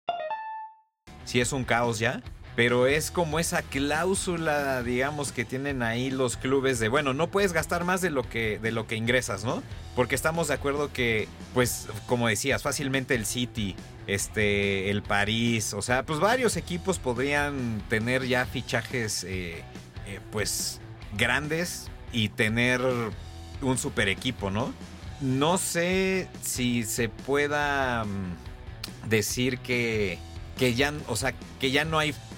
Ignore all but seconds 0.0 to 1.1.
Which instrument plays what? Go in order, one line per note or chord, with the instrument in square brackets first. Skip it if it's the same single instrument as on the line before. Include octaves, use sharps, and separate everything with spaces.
[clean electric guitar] F5
D#5
A5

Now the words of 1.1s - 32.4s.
sí es un caos ya, pero es como esa cláusula, digamos, que tienen ahí los clubes de, bueno, no puedes gastar más de lo que, de lo que ingresas, ¿no? Porque estamos de acuerdo que, pues, como decías, fácilmente el City, este, el París, o sea, pues varios equipos podrían tener ya fichajes, eh, eh, pues, grandes y tener un super equipo, ¿no? No sé si se pueda mm, decir que, que ya, o sea, que ya no hay